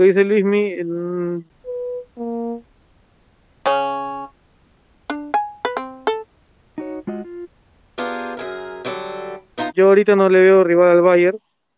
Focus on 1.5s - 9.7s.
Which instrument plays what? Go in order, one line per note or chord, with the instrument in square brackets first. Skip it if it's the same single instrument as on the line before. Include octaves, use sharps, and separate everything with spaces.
[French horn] B4
A#3
[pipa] C#3 C#4
[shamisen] D4
G#5
B4
C4
A4
[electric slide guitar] D#4 F#4 C#5
G#3 F4 F#4 D#5
F4
[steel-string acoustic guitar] B3 D4 F4 G4 G#4 A#4
F#2 G#4 A#4
D3 F#3 G3 A4
B3 D#4 F4 G#5 A#5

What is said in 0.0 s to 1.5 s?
que dice Luismi, mm,